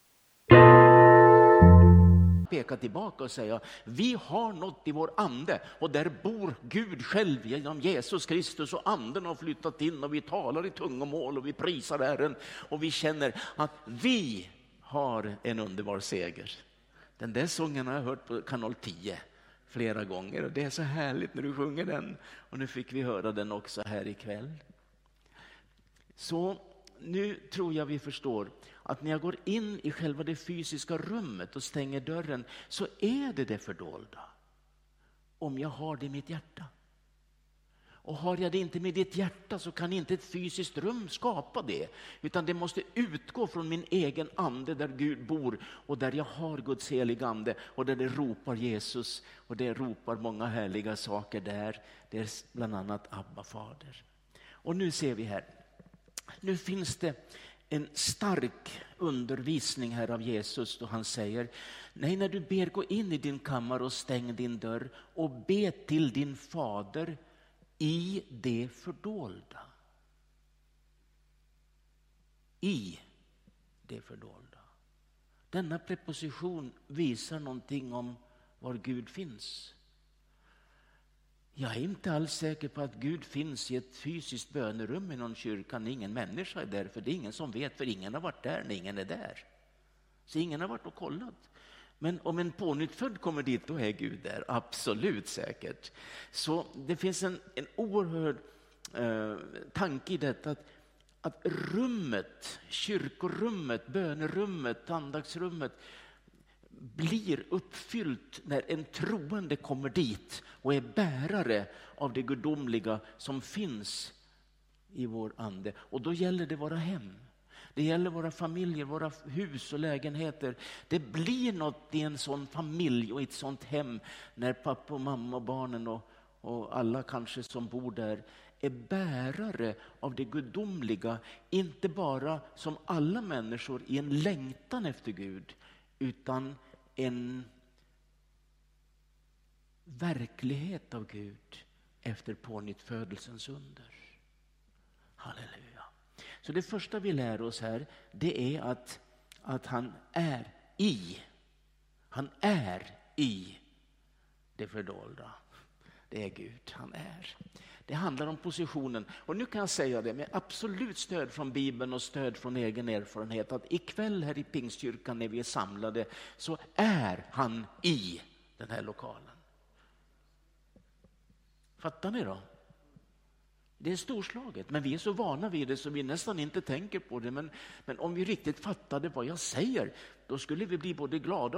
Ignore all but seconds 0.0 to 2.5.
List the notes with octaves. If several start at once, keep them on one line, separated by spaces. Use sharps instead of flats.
B2 F4 A4 B4 D#5
F2 F3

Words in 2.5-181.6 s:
peka tillbaka och säga vi har något i vår ande och där bor Gud själv genom Jesus Kristus och anden har flyttat in och vi talar i tungomål och vi prisar Herren och vi känner att vi har en underbar seger. Den där sången har jag hört på kanal 10 flera gånger och det är så härligt när du sjunger den. Och nu fick vi höra den också här ikväll. Så nu tror jag vi förstår att när jag går in i själva det fysiska rummet och stänger dörren så är det det fördolda. Om jag har det i mitt hjärta. Och har jag det inte med ditt hjärta så kan inte ett fysiskt rum skapa det. Utan det måste utgå från min egen ande där Gud bor och där jag har Guds heliga ande och där det ropar Jesus och det ropar många härliga saker där. Det är bland annat Abba fader. Och nu ser vi här, nu finns det en stark undervisning här av Jesus då han säger, nej när du ber gå in i din kammare och stäng din dörr och be till din fader i det fördolda. I det fördolda. Denna preposition visar någonting om var Gud finns. Jag är inte alls säker på att Gud finns i ett fysiskt bönerum i någon kyrka när ingen människa är där, för det är ingen som vet, för ingen har varit där när ingen är där. Så ingen har varit och kollat. Men om en pånyttfödd kommer dit, då är Gud där, absolut säkert. Så det finns en, en oerhörd eh, tanke i detta att, att rummet, kyrkorummet, bönerummet, andaktsrummet blir uppfyllt när en troende kommer dit och är bärare av det gudomliga som finns i vår ande. Och då gäller det våra hem. Det gäller våra familjer, våra hus och lägenheter. Det blir något i en sån familj och i ett sånt hem när pappa och mamma och barnen och, och alla kanske som bor där är bärare av det gudomliga, inte bara som alla människor i en längtan efter Gud, utan en verklighet av Gud efter pånyttfödelsens under. Halleluja. Så det första vi lär oss här, det är att, att han är i. Han är i det fördolda. Det är Gud, han är. Det handlar om positionen. Och nu kan jag säga det med absolut stöd från Bibeln och stöd från egen erfarenhet att ikväll här i Pingstkyrkan när vi är samlade så är han i den här lokalen. Fattar ni då? Det är storslaget, men vi är så vana vid det så vi nästan inte tänker på det. Men, men om vi riktigt fattade vad jag säger, då skulle vi bli både glada